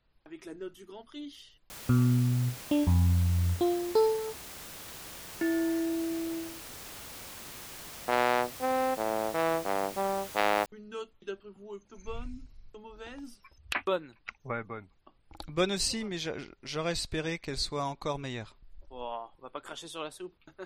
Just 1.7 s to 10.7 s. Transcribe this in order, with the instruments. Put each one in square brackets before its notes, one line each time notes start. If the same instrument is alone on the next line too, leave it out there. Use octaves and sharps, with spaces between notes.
[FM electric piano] B2
D4
F2
F4
A4
[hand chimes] E4
[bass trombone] B2
C4
A2
E3
G2
G3
G#2